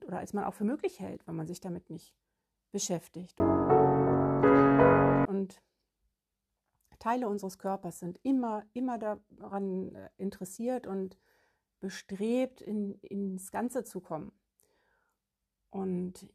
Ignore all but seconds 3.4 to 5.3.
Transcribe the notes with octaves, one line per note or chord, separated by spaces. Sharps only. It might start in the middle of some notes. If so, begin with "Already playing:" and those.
Already playing: F#1 F#2 D4 E4 F#4 G#4
C#3 F#4 A4
F#1
C#3 G#4 B4
F#1 G#4 B4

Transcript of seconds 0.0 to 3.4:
oder als man auch für möglich hält, wenn man sich damit nicht beschäftigt.